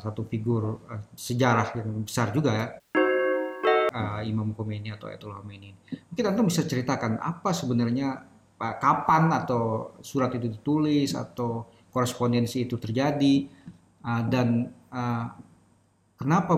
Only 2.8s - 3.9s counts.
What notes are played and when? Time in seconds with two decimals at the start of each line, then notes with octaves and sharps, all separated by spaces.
2.95 D#4 F#4 C5
3.63 F#4 A4 D#5 F#5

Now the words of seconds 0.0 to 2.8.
satu figur ah, sejarah yang besar juga